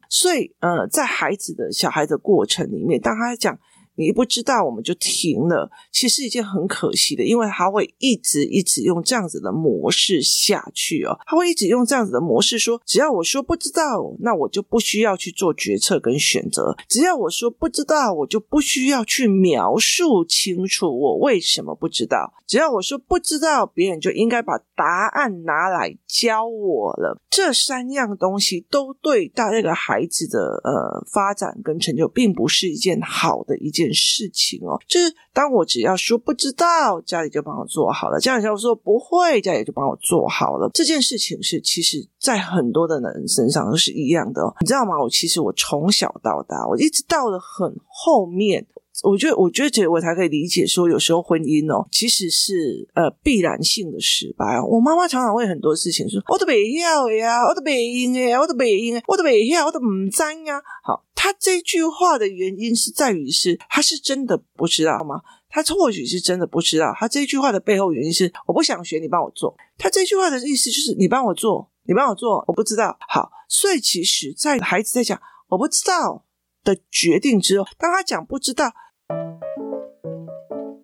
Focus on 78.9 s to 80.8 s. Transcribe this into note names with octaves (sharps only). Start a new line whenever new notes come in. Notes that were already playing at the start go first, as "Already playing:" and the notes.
E3 D5 E5
C#5 D#5
A3 C#4
C5 D5
E3 B4 C#5
C#5 D#5
A3 C#4 D5 E5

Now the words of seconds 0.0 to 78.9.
所以呃，在孩子的小孩的过程里面，当他讲。你不知道，我们就停了。其实是一件很可惜的，因为他会一直一直用这样子的模式下去哦。他会一直用这样子的模式说：只要我说不知道，那我就不需要去做决策跟选择；只要我说不知道，我就不需要去描述清楚我为什么不知道；只要我说不知道，别人就应该把答案拿来教我了。这三样东西都对大这个孩子的呃发展跟成就，并不是一件好的一件事情哦，就是当我只要说不知道，家里就帮我做好了；家里要说不会，家里就帮我做好了。这件事情是其实在很多的男人身上都是一样的，你知道吗？我其实我从小到大，我一直到了很后面，我觉得我觉得我才可以理解说，有时候婚姻哦，其实是呃必然性的失败。我妈妈常常会很多事情说，我都不晓呀，我都不应呀，我都不应，我都不晓，我都唔知呀。好。他这句话的原因是在于是他是真的不知道吗？他或许是真的不知道。他这句话的背后原因是我不想学，你帮我做。他这句话的意思就是你帮我做，你帮我做，我不知道。好，所以其实，在孩子在讲我不知道的决定之后，当他讲不知道。